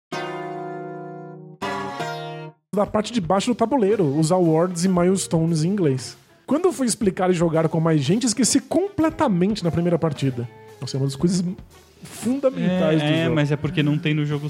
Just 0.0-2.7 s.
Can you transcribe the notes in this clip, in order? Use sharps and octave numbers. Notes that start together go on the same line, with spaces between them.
D#3 F#3 B3 D#4 F4
G2 C3 G3 A#3 C#4 B5
D#3 A#3 F4 A#4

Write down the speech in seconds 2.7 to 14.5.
da parte de baixo do tabuleiro, os awards e milestones em inglês. Quando eu fui explicar e jogar com mais gente, esqueci completamente na primeira partida. Nossa, é uma das coisas fundamentais do É, jogo. mas é porque não tem no jogo